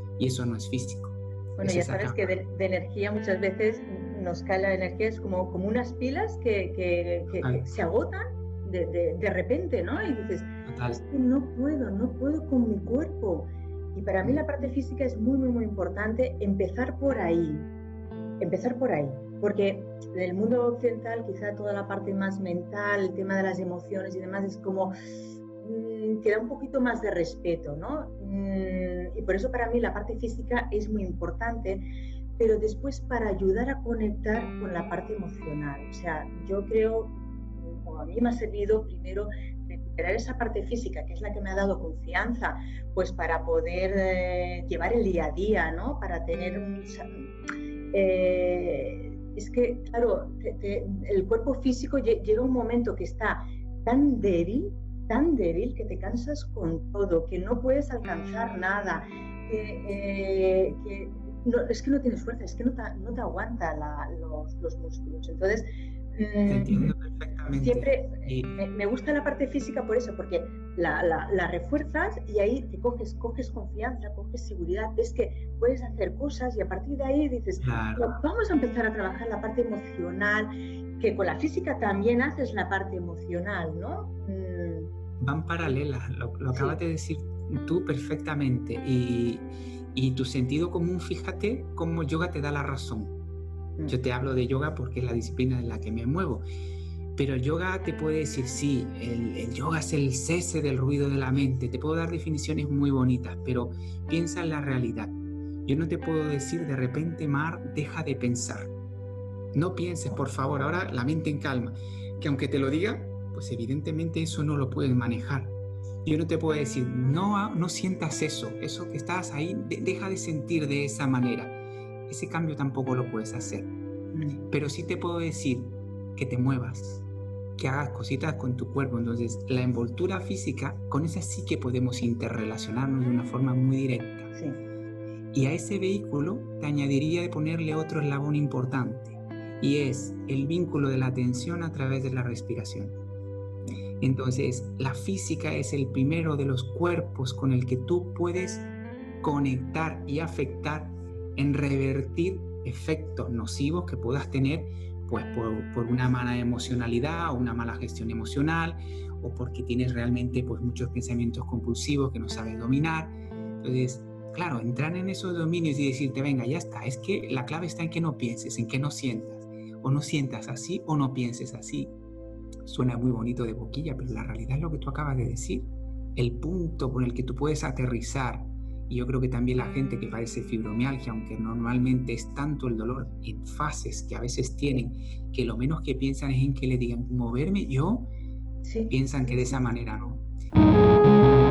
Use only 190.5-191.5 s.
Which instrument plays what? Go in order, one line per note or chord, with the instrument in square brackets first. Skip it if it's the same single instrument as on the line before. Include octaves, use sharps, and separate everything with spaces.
[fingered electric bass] B1 F#2 A2 [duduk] D#4
[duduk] G#4
[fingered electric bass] C#3 F#3 G#3
B1 C3